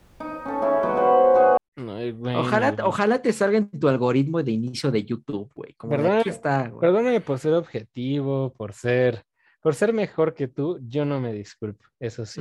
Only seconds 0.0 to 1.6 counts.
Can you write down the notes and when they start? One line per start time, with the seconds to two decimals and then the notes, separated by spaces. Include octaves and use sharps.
0.20 D#4
0.46 C#4 A4
0.62 C#4 E4 G#4
0.83 F#3 G#3 B3
0.95 F#4 G#4 C5 B5
1.34 B3 F#4 G#4 C#5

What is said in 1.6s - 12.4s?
güey. ojalá, ojalá te salga en tu algoritmo de inicio de YouTube, güey. Perdóname, por ser objetivo, por ser, por ser mejor que tú, yo no me disculpo, eso sí.